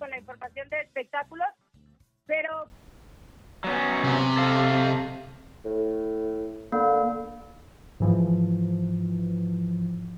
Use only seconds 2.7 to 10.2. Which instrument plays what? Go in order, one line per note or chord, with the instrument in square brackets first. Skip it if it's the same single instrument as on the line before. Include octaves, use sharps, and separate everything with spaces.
[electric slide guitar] F#3 B3 C#4
[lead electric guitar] C3
[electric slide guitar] A4 F5
[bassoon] A2
[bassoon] D3 [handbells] A#3
[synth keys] G#2 E3 F3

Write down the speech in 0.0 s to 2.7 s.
con la información de espectáculos. Pero